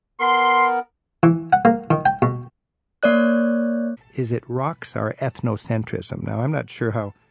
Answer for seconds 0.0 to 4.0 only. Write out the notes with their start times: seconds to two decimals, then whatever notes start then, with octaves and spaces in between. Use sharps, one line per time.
0.20 B3 A#4 C6
1.23 E3
1.53 F#5
1.65 A#3
1.91 D#3
2.06 G5
2.22 B2
3.03 A#3 C#5 D5 F#6